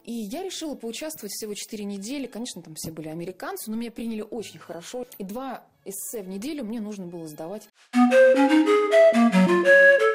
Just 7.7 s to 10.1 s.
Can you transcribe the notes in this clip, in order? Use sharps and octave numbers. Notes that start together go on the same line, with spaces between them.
B3
C5
C#4
D#4
G#4
E5
A#3
F#3
F4
C#5
A4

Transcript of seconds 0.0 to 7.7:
И я решила поучаствовать всего 4 недели. Конечно, там все были американцы, но меня приняли очень хорошо. И два эссе в неделю мне нужно было сдавать.